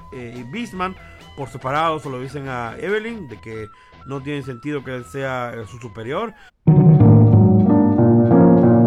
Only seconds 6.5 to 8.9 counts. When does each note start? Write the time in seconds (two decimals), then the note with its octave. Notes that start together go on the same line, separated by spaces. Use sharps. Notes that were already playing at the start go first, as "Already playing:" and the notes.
6.67 D#3 F#3
6.76 D3
6.86 D#3
7.00 A2 A#3 D4
7.32 G#2 F#3
7.65 A#3 D4
7.98 A#2
8.31 F3 A#3 C#4
8.63 A#2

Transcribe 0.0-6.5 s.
eh, y Beastman por separado se lo dicen a Evelyn de que no tiene sentido que él sea su superior.